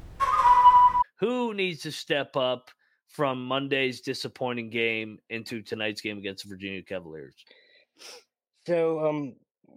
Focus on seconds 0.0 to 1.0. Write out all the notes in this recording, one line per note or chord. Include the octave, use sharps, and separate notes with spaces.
C#6
C6
D#6
C6
B5